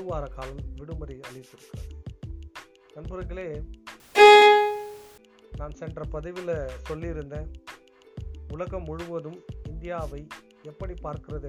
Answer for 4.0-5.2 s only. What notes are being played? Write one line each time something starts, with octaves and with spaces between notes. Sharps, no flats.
G#4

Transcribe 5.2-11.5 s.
நான் சென்ற பதிவில் சொல்லியிருந்தேன் உலகம் முழுவதும் இந்தியாவை எப்படி பார்க்கிறது